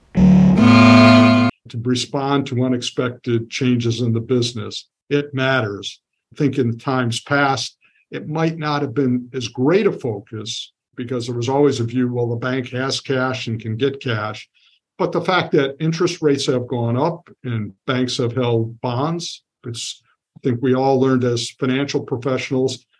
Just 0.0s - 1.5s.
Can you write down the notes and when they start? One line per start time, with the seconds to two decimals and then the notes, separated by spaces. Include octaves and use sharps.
0.17 D2 F#3
0.58 A2 A3 B3 F4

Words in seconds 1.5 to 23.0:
to respond to unexpected changes in the business. It matters. I think in times past, it might not have been as great a focus because there was always a view, well, the bank has cash and can get cash. But the fact that interest rates have gone up and banks have held bonds, it's, I think we all learned as financial professionals